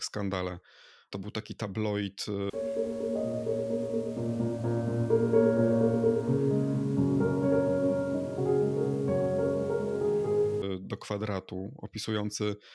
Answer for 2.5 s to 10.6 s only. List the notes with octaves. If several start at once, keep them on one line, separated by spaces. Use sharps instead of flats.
A#3 C#5
A#3
C#5
A#3
D#5
A#2
A#3 C#5
A#3
A#3
A#2
A#2
A#2
A#2
A#3
A#3 C#5
A#2
A#3
A#3
C#3
G#3
C#3
F#2
F#2 A#4
F#2 C#5
A#4
F#2
C#4
F#2
F#2 D#4
C#3 F#4
G#4
G#3
A#4
C#3
F#2 C#5
G#3
A#4
G#3
A#4
G#3
D#3 G#4
G#2 G#4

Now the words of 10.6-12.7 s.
do kwadratu, opisujący